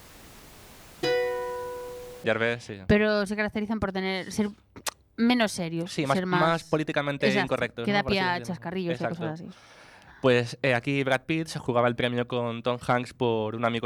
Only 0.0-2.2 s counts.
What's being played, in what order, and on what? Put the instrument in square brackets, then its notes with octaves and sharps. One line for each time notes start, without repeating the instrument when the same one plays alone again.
[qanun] F#4 B4 B5